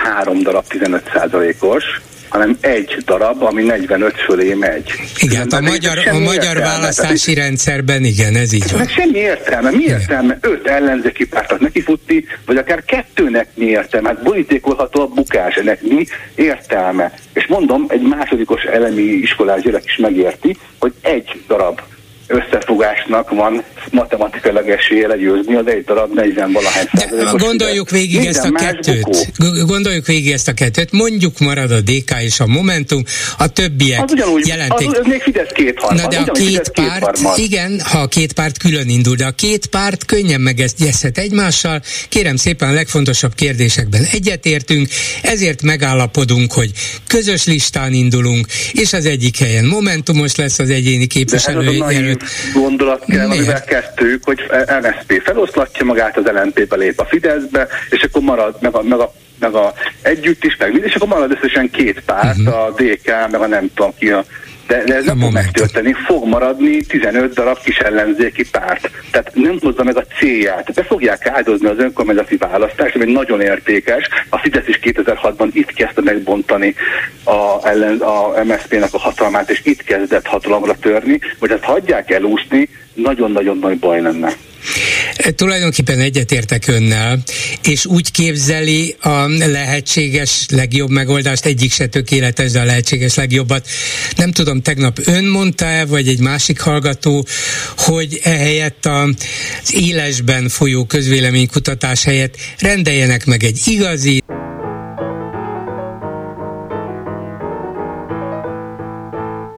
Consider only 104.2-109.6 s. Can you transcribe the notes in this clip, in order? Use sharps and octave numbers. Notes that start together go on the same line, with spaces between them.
E2 C#3 E3
A4
A2 E3 G#4
A2 E3 C#5
B4
A4
A2 F#3 G#4
G#4
F#4
A2 F#3 B4
C#5
G#2 D#3 F#3
G#2 D#3 F#3
G#2 E3 A4
F#4
G#2 E3
E2 D#3 F#3 G#4
A4
F#4
E2 D#3 F#3 G#4
A2 E3
C#5
D#5
A2 E3 B4
A2 E3
A2 E3 A4